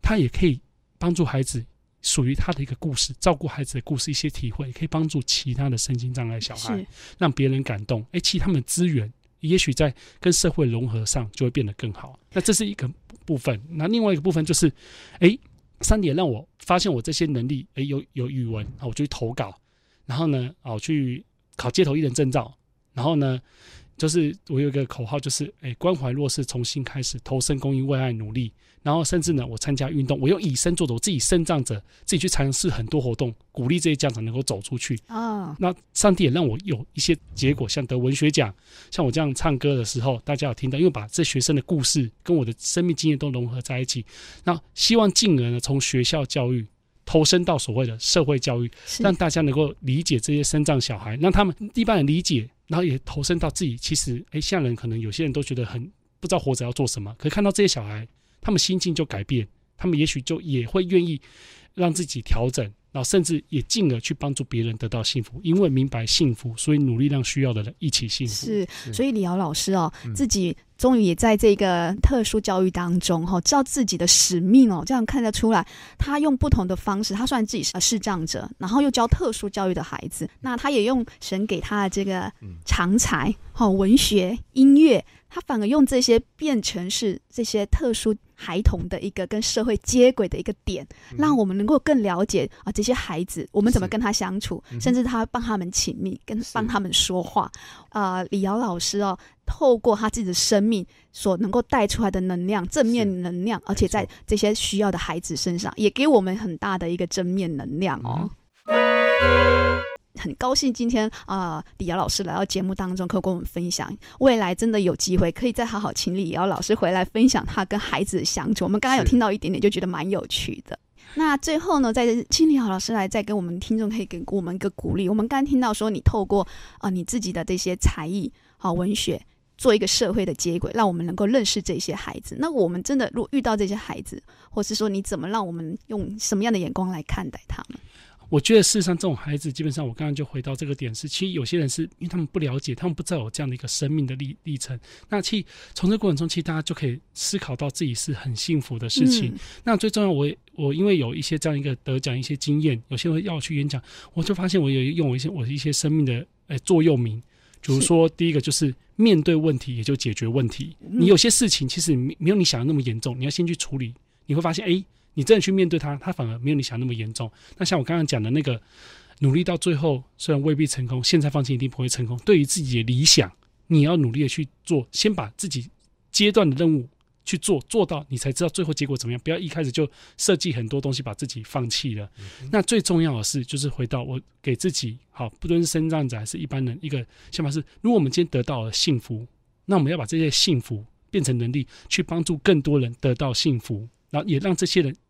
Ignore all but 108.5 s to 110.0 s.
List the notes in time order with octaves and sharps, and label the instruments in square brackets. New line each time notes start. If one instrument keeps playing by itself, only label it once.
[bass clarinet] A#3 [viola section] B4 C#5 [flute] D#5 [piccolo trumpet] D#6
[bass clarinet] E2 [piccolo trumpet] C5 [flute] F6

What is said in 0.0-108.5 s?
他也可以帮助孩子属于他的一个故事，照顾孩子的故事一些体会，也可以帮助其他的身心障碍小孩，让别人感动。诶，其他们资源也许在跟社会融合上就会变得更好。那这是一个部分。那另外一个部分就是，诶。三点让我发现我这些能力，诶，有有语文，啊，我就去投稿，然后呢，啊，去考街头艺人证照，然后呢。就是我有一个口号，就是诶，关怀弱势，重新开始，投身公益，为爱努力。然后甚至呢，我参加运动，我用以身作则，我自己身障者，自己去尝试很多活动，鼓励这些家长能够走出去啊。那上帝也让我有一些结果，像得文学奖，像我这样唱歌的时候，大家有听到，因为把这学生的故事跟我的生命经验都融合在一起。那希望进而呢，从学校教育。投身到所谓的社会教育，让大家能够理解这些身障小孩，让他们一般人理解，然后也投身到自己。其实，哎，现在人可能有些人都觉得很不知道活着要做什么，可看到这些小孩，他们心境就改变，他们也许就也会愿意让自己调整。然后甚至也进而去帮助别人得到幸福，因为明白幸福，所以努力让需要的人一起幸福。是，所以李瑶老师哦，嗯、自己终于也在这个特殊教育当中哈、哦，知道自己的使命哦，这样看得出来，他用不同的方式，他虽然自己是视障者，然后又教特殊教育的孩子，那他也用神给他的这个长才，哈、哦，文学、音乐。他反而用这些变成是这些特殊孩童的一个跟社会接轨的一个点，让我们能够更了解啊这些孩子，我们怎么跟他相处，甚至他帮他们亲密，跟帮他们说话。啊，李瑶老师哦，透过他自己的生命所能够带出来的能量，正面能量，而且在这些需要的孩子身上，也给我们很大的一个正面能量哦。